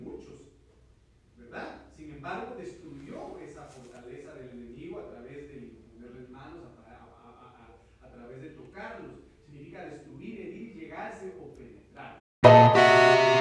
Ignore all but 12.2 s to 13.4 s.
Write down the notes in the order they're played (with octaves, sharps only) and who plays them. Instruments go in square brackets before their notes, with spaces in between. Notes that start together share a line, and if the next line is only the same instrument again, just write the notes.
[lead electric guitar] A#2 [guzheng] D4 A4 [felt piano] G#4 D#5
[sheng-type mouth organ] F#4 [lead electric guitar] G4 E5